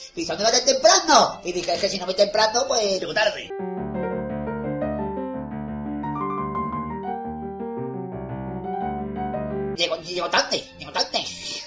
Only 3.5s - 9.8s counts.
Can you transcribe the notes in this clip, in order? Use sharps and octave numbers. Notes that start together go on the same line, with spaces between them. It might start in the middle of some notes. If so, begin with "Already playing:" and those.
Already playing: G4
F#3
D2
F#3 C5
A#4
D2 C5
D2
D2 A#4
D3 C5
D2 D#5
G3 A5
C4
D2
D2
D2
D3
D3 A#5
D6
G3 C6
D6
D2 C6
D#2 C6
D#2 C6
G3 A#5
F#5
A#3 G5
D#2
G3
A#3
C3
F#3
C2
C2
F#3
G3 F#5
G5
D2 F#5
G3
D2 F#5
D2 D#5
G3 G4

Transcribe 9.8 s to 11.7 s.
Llego, llego tarde, llego tarde.